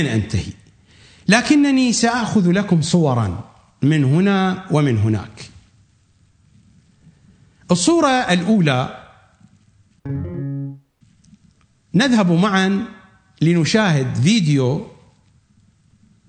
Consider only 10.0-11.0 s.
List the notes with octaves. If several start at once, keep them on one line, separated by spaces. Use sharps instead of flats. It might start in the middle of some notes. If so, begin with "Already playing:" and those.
C#3
F2
F3
C#3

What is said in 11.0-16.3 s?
نذهب معا لنشاهد فيديو